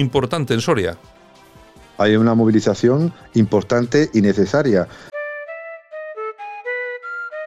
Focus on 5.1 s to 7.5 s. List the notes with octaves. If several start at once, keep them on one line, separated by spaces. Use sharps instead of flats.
D5
E5
D#5
A4
G#5
B4
F6
D#5